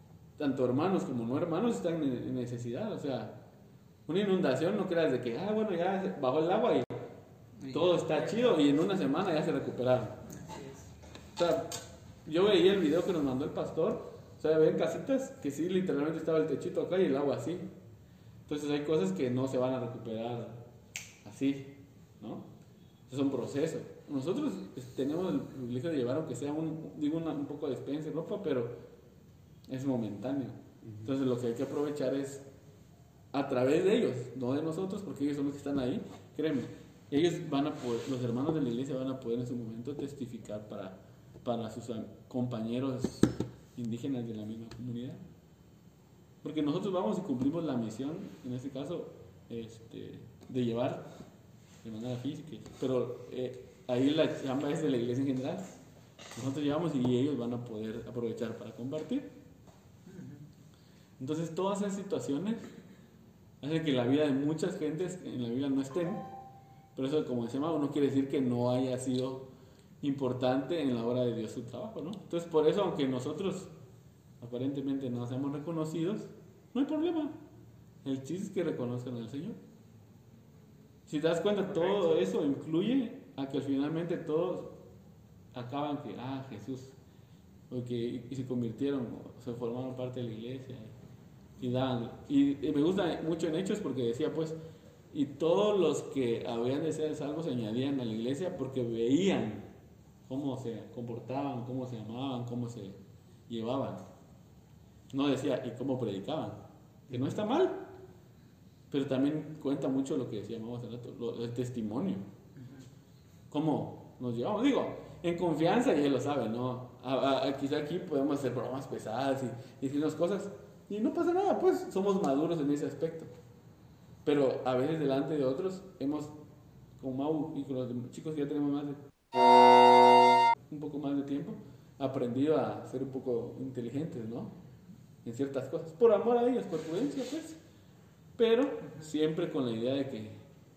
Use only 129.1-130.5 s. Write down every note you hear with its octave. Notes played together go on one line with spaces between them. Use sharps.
B2 F5 A#5